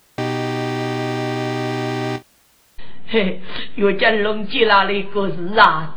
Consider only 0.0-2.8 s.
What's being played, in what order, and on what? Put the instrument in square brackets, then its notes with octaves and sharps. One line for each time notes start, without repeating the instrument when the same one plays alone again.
[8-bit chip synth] B2 D#4 G4